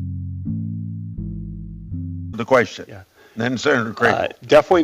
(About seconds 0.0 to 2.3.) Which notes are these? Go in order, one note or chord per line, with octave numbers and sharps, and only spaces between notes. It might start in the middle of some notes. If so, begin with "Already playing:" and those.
Already playing: F#2 C#3 F#3 C4
G#2 E3 A3 C#4
G#1 G#2 E3
F#2 E3 C4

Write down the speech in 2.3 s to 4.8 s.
the question. Yeah. Then Senator Uh, Definitely